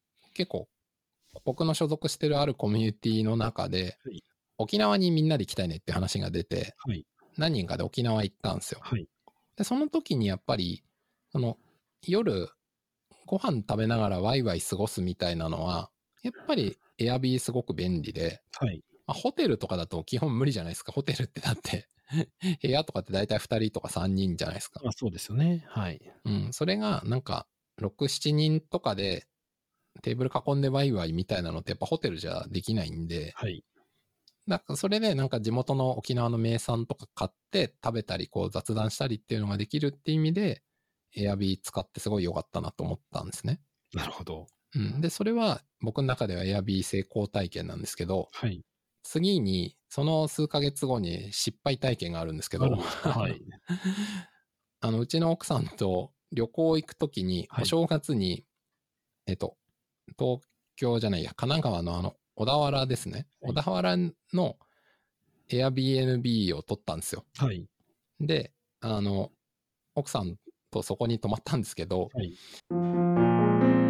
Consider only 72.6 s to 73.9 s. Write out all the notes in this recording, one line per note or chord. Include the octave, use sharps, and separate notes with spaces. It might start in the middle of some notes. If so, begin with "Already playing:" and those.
F3
F3
A#2
G#3
C4